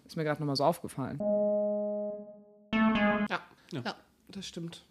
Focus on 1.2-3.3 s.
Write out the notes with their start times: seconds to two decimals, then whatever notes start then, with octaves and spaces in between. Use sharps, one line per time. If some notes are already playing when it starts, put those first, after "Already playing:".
Already playing: G#3
2.73 A3
2.95 G#3